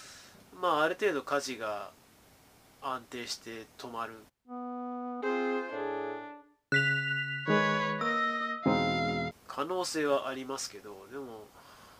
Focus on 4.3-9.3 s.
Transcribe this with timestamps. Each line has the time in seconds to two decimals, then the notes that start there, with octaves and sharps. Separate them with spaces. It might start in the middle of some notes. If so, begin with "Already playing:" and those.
4.47 B3
5.23 C4 F4 G#4 C5
5.72 A2 D4 G#4
6.72 C#3 F#6 B6 F7
7.48 D#3 G#3 B4 C#5
8.01 A#3 D#5 E6 A#6
8.66 E1 G#3 C4 D#4 F5